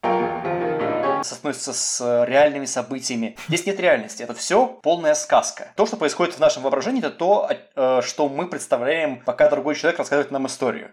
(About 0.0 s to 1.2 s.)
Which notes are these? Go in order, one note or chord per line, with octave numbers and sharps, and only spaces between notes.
B1 F4 A#4 G5
E2
C3 F3 F4
D#3
A2 D3 D#4 F4
C#4 G4 G#4 C#5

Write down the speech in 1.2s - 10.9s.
соотносится с э, реальными событиями. Здесь нет реальности, это все полная сказка. То, что происходит в нашем воображении, это то, э, что мы представляем, пока другой человек рассказывает нам историю.